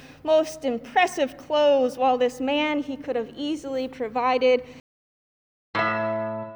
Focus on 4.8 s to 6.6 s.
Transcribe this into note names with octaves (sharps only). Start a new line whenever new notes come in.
A2 E5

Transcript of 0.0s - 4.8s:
most impressive clothes, while this man he could have easily provided